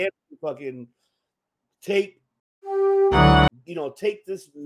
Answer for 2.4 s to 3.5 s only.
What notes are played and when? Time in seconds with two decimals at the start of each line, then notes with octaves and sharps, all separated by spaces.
2.63 G4
3.11 C#2 D3 E3 F#3 F#5 A#5 C#6 D#6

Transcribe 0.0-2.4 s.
him to fucking take